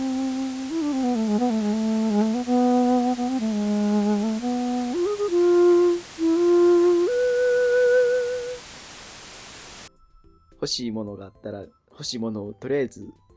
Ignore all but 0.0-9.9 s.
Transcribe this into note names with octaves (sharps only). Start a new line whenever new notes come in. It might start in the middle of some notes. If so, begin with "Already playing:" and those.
Already playing: C4
E4
D4
C4
B3
A3
G#3
B3
A3
G#3
A3
G#3
A3
B3
B3
B3
C4
A3
G#3
A3
B3
F4
G#4
G#4
F4
E4
F4
B4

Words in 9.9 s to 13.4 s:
欲しいものがあったら、欲しいものをとりあえず